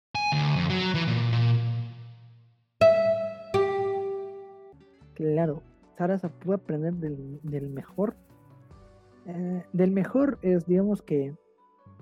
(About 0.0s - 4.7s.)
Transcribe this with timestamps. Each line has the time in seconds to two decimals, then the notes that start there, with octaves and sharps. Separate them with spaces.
0.15 G#5
0.32 D2
0.56 F2
0.70 F#3
0.95 E3
1.08 A#2
1.32 A#2
2.81 E5
3.54 G4